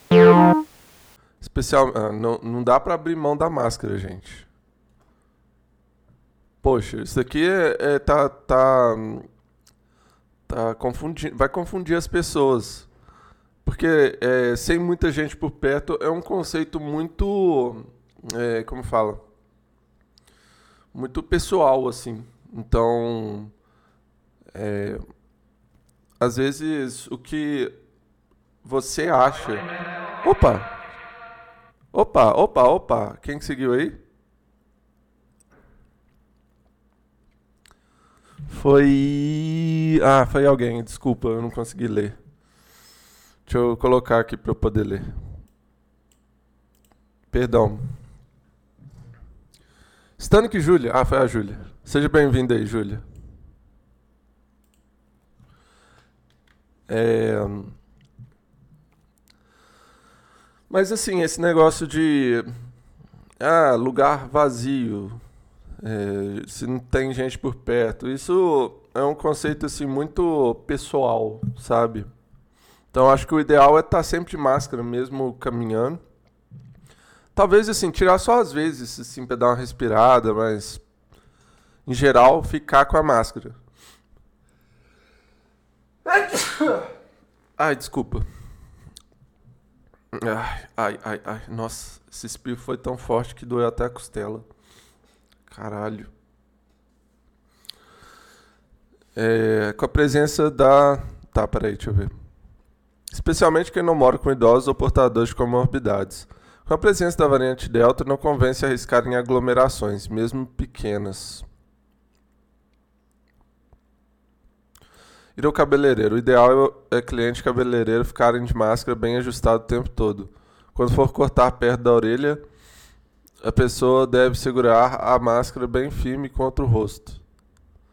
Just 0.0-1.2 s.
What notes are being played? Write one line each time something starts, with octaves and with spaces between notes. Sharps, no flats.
F3 A4
D#4